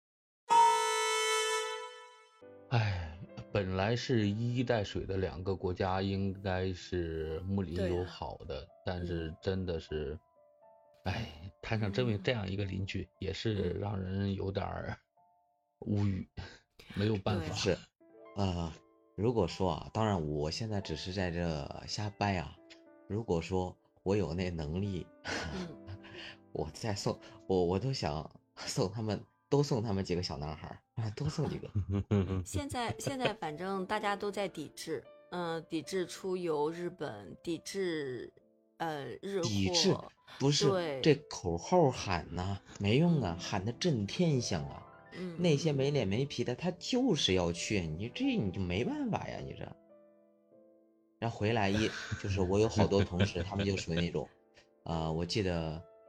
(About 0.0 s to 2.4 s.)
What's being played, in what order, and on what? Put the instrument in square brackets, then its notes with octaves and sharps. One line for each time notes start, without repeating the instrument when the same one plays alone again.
[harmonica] A4 B4 [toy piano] A#5